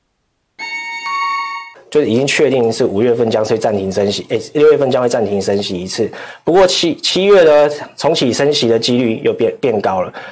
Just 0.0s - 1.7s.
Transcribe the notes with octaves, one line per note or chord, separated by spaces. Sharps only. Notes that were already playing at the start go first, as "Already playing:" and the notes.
A#5 C#7
C#6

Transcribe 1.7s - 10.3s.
就已经确定是五月份将会暂停升息，诶，六月份将会暂停升息一次。不过七七月呢，重启升息的几率又变变高了。